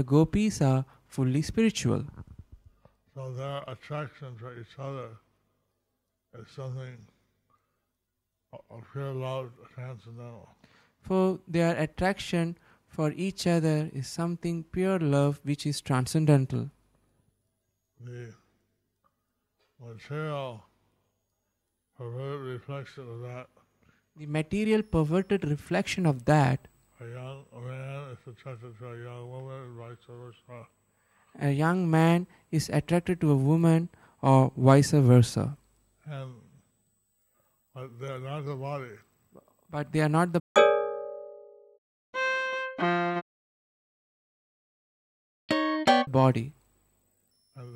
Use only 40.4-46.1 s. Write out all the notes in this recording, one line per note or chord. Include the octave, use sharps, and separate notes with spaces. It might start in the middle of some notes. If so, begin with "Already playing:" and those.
G#4 A#4 C#5 D5 G#5 D#6
C5
F3
D#4 C#5
B3 C#5 D5 G5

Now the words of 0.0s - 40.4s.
gopis are fully spiritual. So their attraction to each other is something of of pure love, transcendental. For their attraction for each other is something pure love which is transcendental. The material perverted reflection of that, The material perverted reflection of that, a young man is attracted to a young woman vice versa. a young man is attracted to a woman or vice versa. And but they're not the body. But they are not the